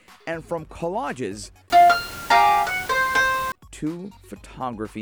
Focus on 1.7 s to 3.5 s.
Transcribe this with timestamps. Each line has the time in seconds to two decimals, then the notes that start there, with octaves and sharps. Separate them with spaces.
1.72 F4
1.90 F6
2.30 G4 F5 G#5 A#5
2.67 F#5
2.89 C5
3.15 C5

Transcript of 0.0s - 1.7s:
and from collages